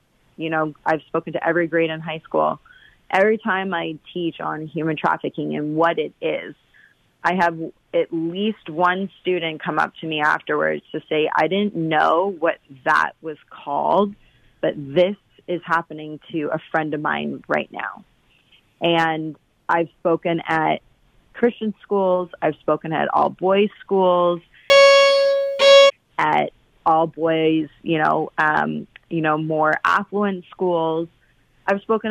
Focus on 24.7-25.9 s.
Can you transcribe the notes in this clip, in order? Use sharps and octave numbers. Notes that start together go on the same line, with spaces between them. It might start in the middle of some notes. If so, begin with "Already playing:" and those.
Already playing: C#5
C#5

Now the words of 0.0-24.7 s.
you know, I've spoken to every grade in high school. Every time I teach on human trafficking and what it is, I have at least one student come up to me afterwards to say, I didn't know what that was called, but this is happening to a friend of mine right now. And I've spoken at Christian schools. I've spoken at all boys schools,